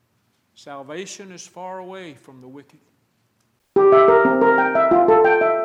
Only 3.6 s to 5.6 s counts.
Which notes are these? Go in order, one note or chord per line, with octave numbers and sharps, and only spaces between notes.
G4
E5
A#4
C4
A#4
G5
E5
F4
A4
G5
E5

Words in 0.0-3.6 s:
Salvation is far away from the wicked,